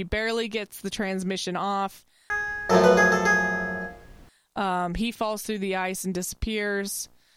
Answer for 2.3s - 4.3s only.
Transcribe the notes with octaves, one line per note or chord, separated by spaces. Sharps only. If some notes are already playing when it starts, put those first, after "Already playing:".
Already playing: G#4
F#2 F3 A3 A4
B4
G#4
A4
G#4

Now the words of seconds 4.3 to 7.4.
Um, he falls through the ice and disappears.